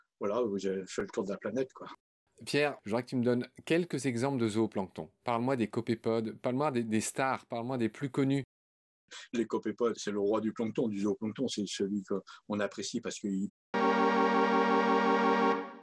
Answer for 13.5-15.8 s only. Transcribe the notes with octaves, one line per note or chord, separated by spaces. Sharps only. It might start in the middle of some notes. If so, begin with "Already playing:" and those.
G3 A#3 C#4